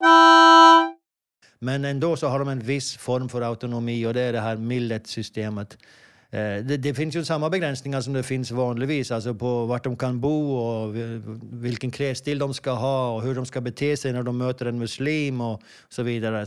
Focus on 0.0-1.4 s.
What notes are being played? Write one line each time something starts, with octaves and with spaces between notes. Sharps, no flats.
E4 G5